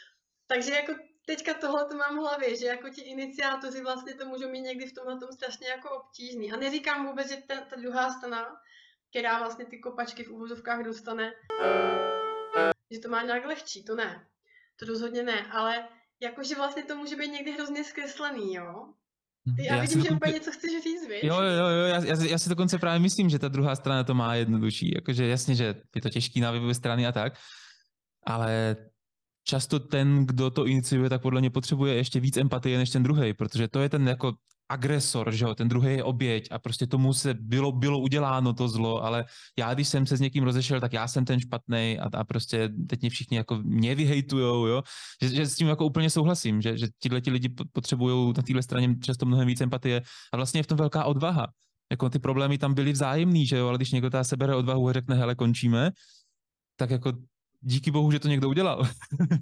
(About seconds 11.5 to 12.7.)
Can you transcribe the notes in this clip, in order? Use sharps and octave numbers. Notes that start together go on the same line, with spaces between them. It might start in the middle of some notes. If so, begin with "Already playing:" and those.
Already playing: A4
F#2 C#3 G3
E3 G3 A4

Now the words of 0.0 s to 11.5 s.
Takže jako teďka tohle to mám v hlavě, že jako ti iniciátoři vlastně to můžou mít někdy v tomhle tom strašně jako obtížný. A neříkám vůbec, že ta, ta druhá strana, která vlastně ty kopačky v úvozovkách dostane,